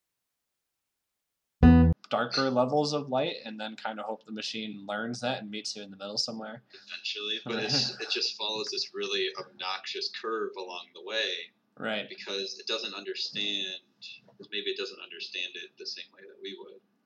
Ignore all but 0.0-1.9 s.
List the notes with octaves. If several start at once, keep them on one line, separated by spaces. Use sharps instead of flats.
E2 B3